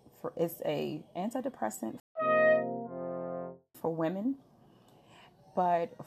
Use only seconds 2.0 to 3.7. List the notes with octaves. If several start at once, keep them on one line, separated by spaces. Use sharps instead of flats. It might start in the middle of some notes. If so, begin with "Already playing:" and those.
C3 F3 A#3 D#5
F2 C3 F3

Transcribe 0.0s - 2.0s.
for it's a antidepressant